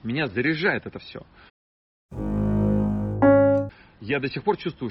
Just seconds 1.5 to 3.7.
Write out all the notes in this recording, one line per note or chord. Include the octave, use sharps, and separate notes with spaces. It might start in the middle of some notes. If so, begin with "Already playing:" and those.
G#1 G#2
C#4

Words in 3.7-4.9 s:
Я до сих пор чувствую,